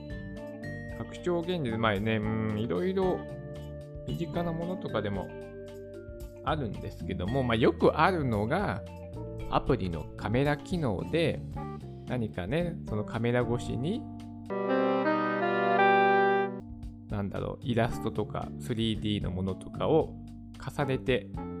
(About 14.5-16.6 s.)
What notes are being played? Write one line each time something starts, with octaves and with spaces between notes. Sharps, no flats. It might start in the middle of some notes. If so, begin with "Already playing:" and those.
Already playing: B2 G3
C4
D#4
F4
G4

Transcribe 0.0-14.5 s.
拡張現実、前ね、うん、いろいろ身近なものとかでもあるんですけども、まあ、よくあるのが、アプリのカメラ機能で、何かね、そのカメラ越しに、